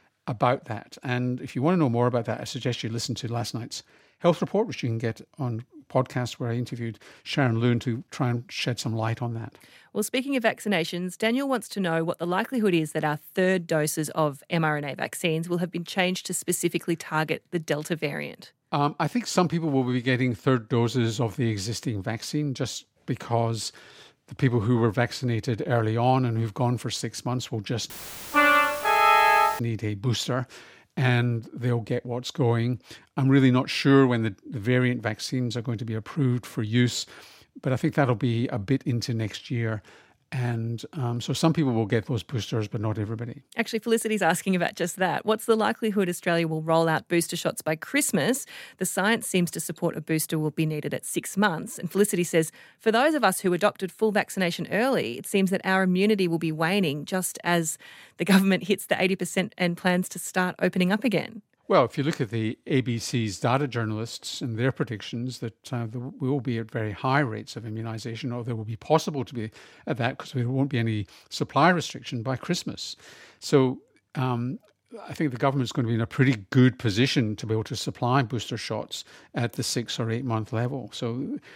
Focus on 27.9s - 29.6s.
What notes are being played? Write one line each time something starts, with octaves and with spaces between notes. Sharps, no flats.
C#4 D4
G#4 A4 D#5 E5 G#5